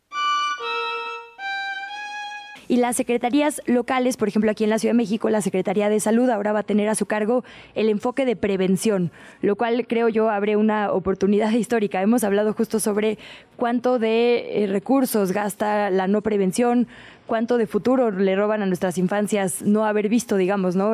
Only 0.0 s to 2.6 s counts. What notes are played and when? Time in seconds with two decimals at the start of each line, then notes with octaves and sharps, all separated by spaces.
0.13 D6 F#6
0.61 A#4 E6
1.40 G5
1.90 G#5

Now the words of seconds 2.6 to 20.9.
Y las secretarías locales, por ejemplo, aquí en la Ciudad de México, la Secretaría de Salud ahora va a tener a su cargo el enfoque de prevención, lo cual creo yo abre una oportunidad histórica. Hemos hablado justo sobre cuánto de eh, recursos gasta la no prevención, cuánto de futuro le roban a nuestras infancias no haber visto, digamos, ¿no?